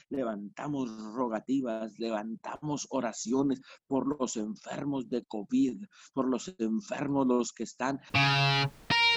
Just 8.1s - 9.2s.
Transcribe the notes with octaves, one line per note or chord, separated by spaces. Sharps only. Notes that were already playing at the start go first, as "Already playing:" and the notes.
C#3
A#4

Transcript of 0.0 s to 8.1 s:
Levantamos rogativas, levantamos oraciones por los enfermos de COVID, por los enfermos, los que están